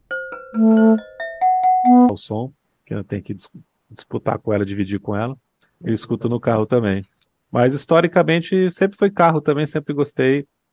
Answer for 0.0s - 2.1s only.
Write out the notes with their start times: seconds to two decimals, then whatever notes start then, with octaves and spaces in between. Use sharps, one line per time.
0.11 C5
0.32 B4
0.54 A3 B4
0.71 B4
0.77 C5
0.98 D#5
1.20 E5
1.41 F#5
1.63 F#5
1.85 B3 F#5